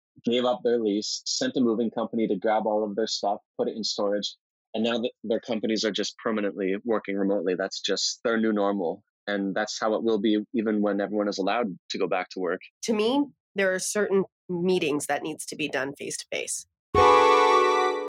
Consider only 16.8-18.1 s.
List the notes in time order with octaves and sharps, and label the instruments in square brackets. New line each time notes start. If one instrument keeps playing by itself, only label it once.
[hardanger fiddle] D4 A4 [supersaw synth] F#4 D6 B6 [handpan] G#4 B4 [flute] C#6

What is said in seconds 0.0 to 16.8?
gave up their lease, sent a moving company to grab all of their stuff, put it in storage, and now that their companies are just permanently working remotely, that's just their new normal. And that's how it will be even when everyone is allowed to go back to work. To me, there are certain meetings that needs to be done face to face.